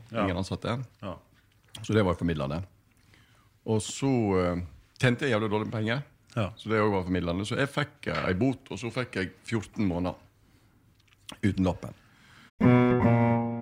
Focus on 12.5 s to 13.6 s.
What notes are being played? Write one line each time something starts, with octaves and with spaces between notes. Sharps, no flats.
B2
A#2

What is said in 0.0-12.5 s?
Ja. Ingen ansatte. ja. Så det var formidlende. Og så uh, tjente jeg jævlig dårlig med penger. Ja. Så det var formidlende. Så jeg fikk uh, ei bot, og så fikk jeg 14 måneder uten lappen.